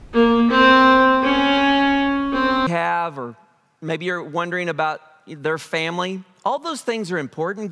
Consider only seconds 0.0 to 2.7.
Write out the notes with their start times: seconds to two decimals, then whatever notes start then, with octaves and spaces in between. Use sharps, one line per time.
0.13 A#3
0.50 C4
1.22 C#4
2.32 C4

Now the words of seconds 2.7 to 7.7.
have, or maybe you're wondering about their family? All those things are important.